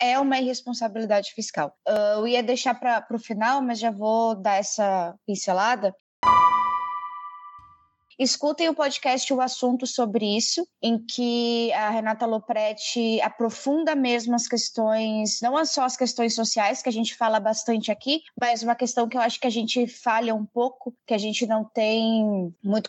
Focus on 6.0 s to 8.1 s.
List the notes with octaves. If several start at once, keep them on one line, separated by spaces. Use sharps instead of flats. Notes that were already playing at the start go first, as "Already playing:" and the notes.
B5 D6